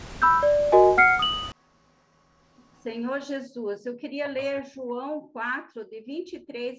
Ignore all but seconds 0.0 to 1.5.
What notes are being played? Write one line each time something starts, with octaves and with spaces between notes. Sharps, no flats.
B5 E6 G6
D5
F#4 A#4 D#5 G#5
F#5 F6 C7 C#7
D#6 F#7